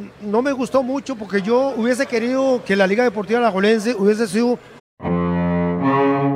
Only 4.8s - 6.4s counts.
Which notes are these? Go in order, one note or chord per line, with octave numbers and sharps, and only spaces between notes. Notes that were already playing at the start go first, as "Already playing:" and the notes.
F2
C#3